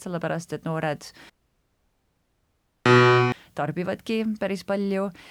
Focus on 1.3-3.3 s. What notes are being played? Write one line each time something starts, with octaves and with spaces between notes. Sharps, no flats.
B2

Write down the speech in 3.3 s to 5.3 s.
tarbivadki päris palju